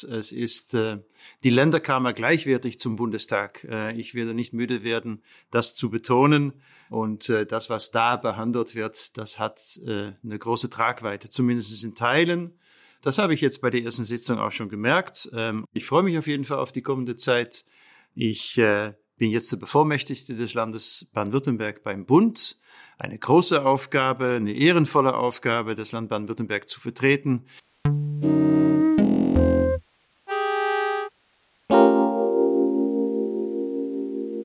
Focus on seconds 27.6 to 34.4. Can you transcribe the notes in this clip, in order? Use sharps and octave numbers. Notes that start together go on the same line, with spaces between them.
D3
F#2 D#4
F1 G#3
E2 C5
G4 G#4
A3 C#4 F4 G4 A#4